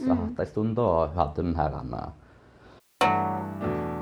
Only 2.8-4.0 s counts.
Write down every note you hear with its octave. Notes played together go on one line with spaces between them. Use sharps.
G2 E3 F#3 A3 D4
E2 B2 A3 D4